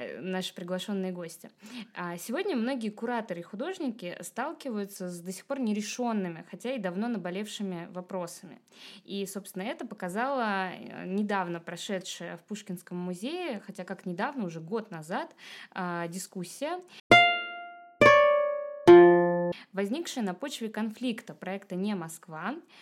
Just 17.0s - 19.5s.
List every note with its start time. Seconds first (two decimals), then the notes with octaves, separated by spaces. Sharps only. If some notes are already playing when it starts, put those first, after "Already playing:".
17.11 F5
18.01 C#5 D5
18.87 F3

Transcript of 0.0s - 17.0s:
наши приглашенные гости. А сегодня многие кураторы и художники сталкиваются с до сих пор нерешенными, хотя и давно наболевшими вопросами. И, собственно, это показала э, недавно прошедшая в Пушкинском музее, хотя как недавно, уже год назад, а, дискуссия,